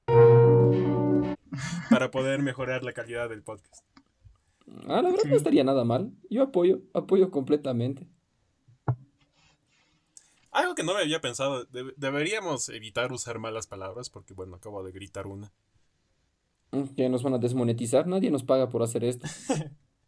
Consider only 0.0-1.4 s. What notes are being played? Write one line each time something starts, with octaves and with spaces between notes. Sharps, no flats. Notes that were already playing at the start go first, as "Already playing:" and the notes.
B2 A#4
B2
F#3 D4
F#3
F#3
D4
F#3
F#3 D4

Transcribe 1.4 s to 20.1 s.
para poder mejorar la calidad del podcast. Ah, la verdad no estaría nada mal. Yo apoyo, apoyo completamente. Algo que no me había pensado, deberíamos evitar usar malas palabras porque, bueno, acabo de gritar una. Mm, que nos van a desmonetizar, nadie nos paga por hacer esto.